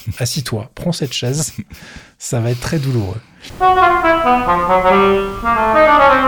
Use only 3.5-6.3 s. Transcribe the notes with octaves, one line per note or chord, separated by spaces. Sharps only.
F#4
F#4
F4
E4
B3
F3
F#3
F#3
G3
A#3
A3
D#4
D4
C#4
C4